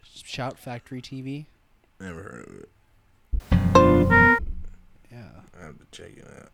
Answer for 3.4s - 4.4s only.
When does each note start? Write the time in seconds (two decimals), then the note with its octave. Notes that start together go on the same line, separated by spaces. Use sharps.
3.51 E1 F#2 F3
3.75 B3 D4 F4 C5
4.11 B3 A#4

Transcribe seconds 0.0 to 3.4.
Shout Factory TV. Never heard of it.